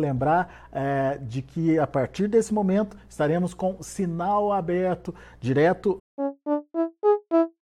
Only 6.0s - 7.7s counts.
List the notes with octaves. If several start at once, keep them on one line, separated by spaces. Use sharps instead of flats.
C#4
D4
E4
G#4
E4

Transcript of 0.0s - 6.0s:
lembrar é, de que a partir desse momento estaremos com sinal aberto direto